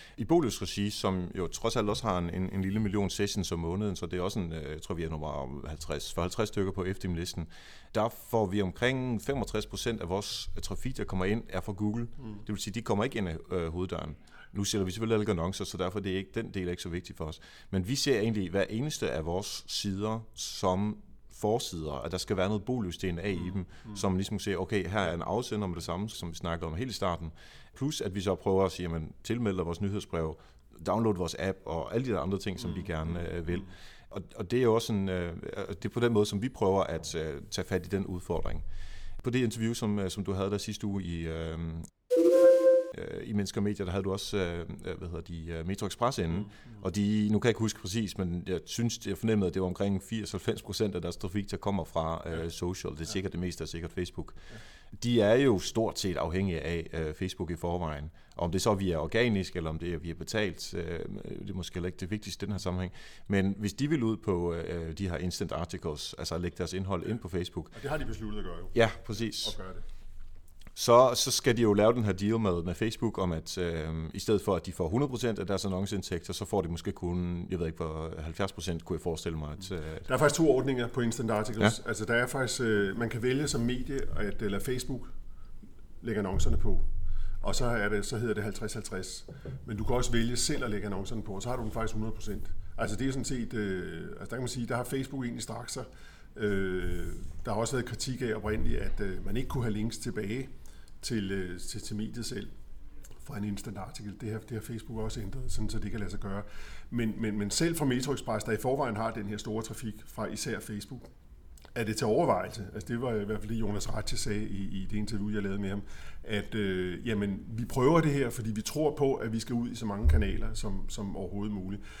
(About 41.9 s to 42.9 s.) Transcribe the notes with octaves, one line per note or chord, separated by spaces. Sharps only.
B4
E4
F4
C5